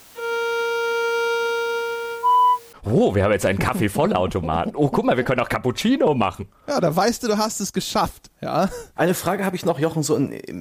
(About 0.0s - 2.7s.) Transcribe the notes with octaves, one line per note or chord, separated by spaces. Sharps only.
A#4
B5